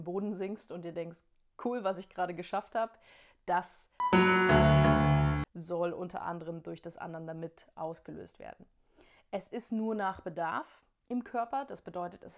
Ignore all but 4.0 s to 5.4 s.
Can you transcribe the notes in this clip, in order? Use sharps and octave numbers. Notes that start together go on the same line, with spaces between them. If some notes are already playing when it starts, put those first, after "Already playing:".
Already playing: B5
F#3
D2
D2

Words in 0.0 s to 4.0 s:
Boden singst und dir denkst, cool, was ich gerade geschafft habe. Das